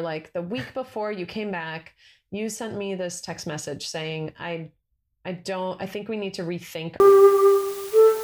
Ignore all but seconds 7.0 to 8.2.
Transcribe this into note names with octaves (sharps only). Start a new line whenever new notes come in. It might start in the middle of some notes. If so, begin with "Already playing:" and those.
Already playing: G4
A4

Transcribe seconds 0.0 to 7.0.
like the week before you came back, you sent me this text message saying, I I don't I think we need to rethink